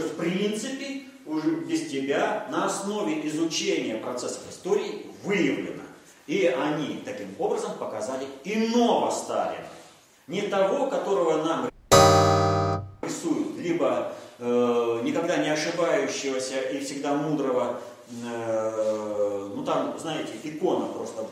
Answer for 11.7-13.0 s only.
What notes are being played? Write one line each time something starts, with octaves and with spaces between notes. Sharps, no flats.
G2 D#3 C#5 B5 D#6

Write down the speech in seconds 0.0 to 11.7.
в принципе, уже без тебя на основе изучения процессов истории выявлено. И они таким образом показали иного Сталина. Не того, которого нам